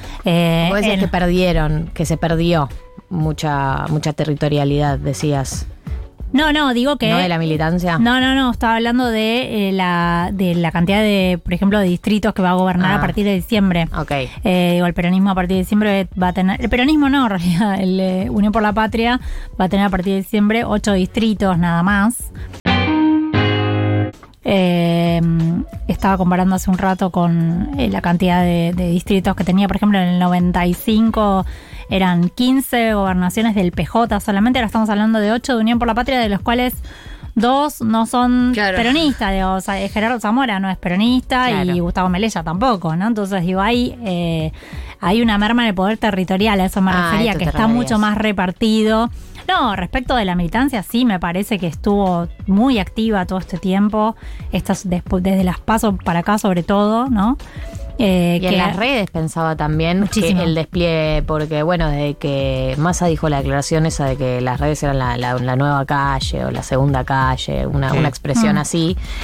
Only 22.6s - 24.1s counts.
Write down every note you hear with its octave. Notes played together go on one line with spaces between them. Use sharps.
F#2 B3 G4 A4 G5 C6
D#4
G#2 G#3 C4 E4 F#4 G#4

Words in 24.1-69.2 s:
Eh, estaba comparando hace un rato con eh, la cantidad de, de distritos que tenía. Por ejemplo, en el 95 eran 15 gobernaciones del PJ solamente. Ahora estamos hablando de 8 de Unión por la Patria, de los cuales dos no son Claro. peronistas. Digo, o sea, Gerardo Zamora no es peronista Claro. y Gustavo Melella tampoco, ¿no? Entonces, digo, hay, eh, hay una merma en el poder territorial, a eso me Ah, refería, que está mucho más repartido. No, respecto de la militancia, sí, me parece que estuvo muy activa todo este tiempo, estas, desde las pasos para acá sobre todo, ¿no? Eh, Y en las redes pensaba también Muchísimo. que el despliegue, porque bueno, desde que Massa dijo la declaración esa de que las redes eran la, la- la nueva calle o la segunda calle, una, una expresión Mm. así,